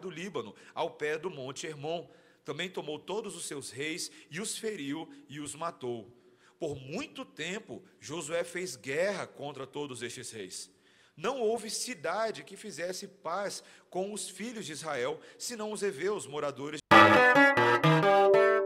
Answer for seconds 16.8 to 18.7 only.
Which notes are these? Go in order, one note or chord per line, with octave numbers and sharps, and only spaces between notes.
G2
B3
C#4
A#2
D#3
G3
A3